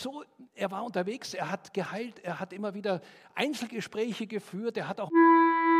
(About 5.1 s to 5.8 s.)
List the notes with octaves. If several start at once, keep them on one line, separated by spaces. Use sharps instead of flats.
E4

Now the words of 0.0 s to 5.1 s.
so, er war unterwegs, er hat geheilt, er hat immer wieder Einzelgespräche geführt, er hat auch